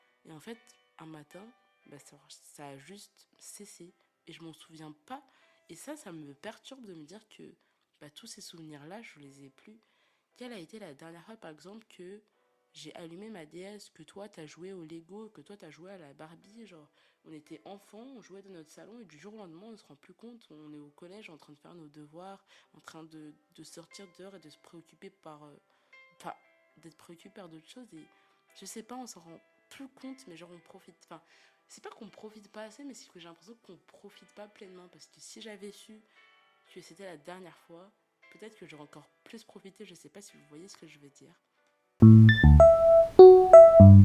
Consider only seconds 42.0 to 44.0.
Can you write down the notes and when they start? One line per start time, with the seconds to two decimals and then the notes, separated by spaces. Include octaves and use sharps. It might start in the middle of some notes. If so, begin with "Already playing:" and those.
42.02 A2
42.29 A6
42.44 D2
42.60 E5
43.19 F#4
43.53 E5
43.80 G2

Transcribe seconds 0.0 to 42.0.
Et en fait, un matin, bah, ça, ça, a juste cessé. Et je m'en souviens pas. Et ça, ça me perturbe de me dire que bah, tous ces souvenirs-là, je les ai plus. Quelle a été la dernière fois, par exemple, que j'ai allumé ma DS, que toi t'as joué au Lego, que toi t'as joué à la Barbie, genre on était enfants, on jouait dans notre salon et du jour au lendemain on ne se rend plus compte, on est au collège en train de faire nos devoirs, en train de, de sortir dehors et de se préoccuper par... Euh, d'être préoccupé par d'autres choses et je sais pas, on s'en rend plus compte, mais genre on profite... Enfin, c'est pas qu'on profite pas assez, mais c'est que j'ai l'impression qu'on profite pas pleinement parce que si j'avais su que c'était la dernière fois, peut-être que j'aurais encore plus profité, je sais pas si vous voyez ce que je veux dire.